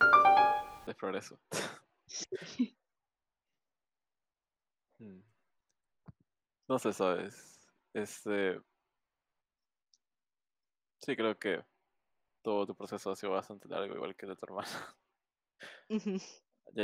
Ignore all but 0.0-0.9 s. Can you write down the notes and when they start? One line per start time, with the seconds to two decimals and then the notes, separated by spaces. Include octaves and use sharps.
0.01 F6
0.13 D6
0.25 G5
0.37 G#5